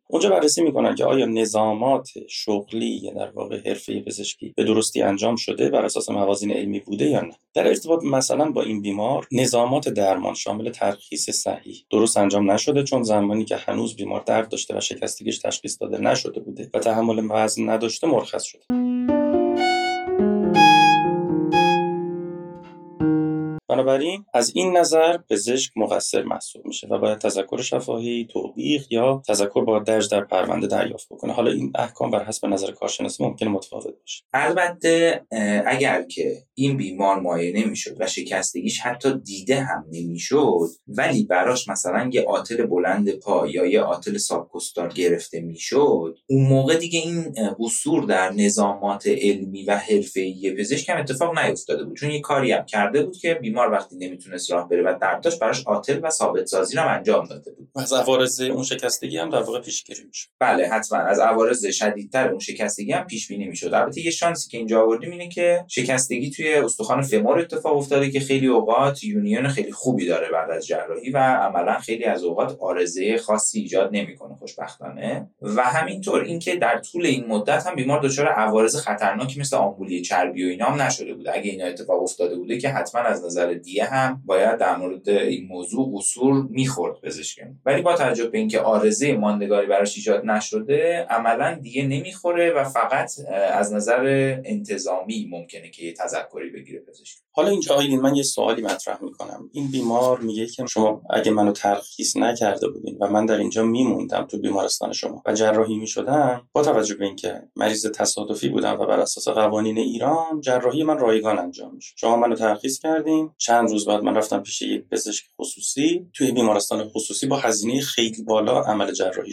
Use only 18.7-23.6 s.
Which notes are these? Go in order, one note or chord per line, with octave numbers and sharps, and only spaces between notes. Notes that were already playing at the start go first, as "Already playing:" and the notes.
Already playing: B3
D4
F4
F#5
F#4
G#3
F3
D#3 G#5
F3
D#3
F3 G#5
D#3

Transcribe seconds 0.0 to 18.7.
اونجا بررسی می‌کنن که آیا نظامات شغلی یا در واقع حرفه پزشکی به درستی انجام شده بر اساس موازین علمی بوده یا نه. در ارتباط مثلا با این بیمار نظامات درمان شامل ترخیص صحیح درست انجام نشده چون زمانی که هنوز بیمار درد داشته و شکستگیش تشخیص داده نشده بوده و تحمل وزن نداشته مرخص شده.